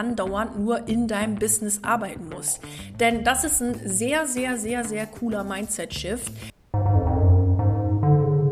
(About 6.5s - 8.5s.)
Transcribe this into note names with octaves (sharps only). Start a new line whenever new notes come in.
G#2
G#2
F2
F2
F#2
G#2
D3
C#3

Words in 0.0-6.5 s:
andauernd nur in deinem Business arbeiten musst. Denn das ist ein sehr, sehr, sehr, sehr cooler Mindset-Shift,